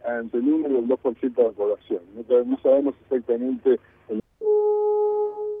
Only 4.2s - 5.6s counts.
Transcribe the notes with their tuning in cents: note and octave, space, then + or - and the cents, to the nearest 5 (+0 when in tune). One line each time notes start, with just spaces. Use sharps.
G#4 +20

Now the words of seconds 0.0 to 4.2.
a entre el 1 y el 2% de la población. No, no sabemos exactamente en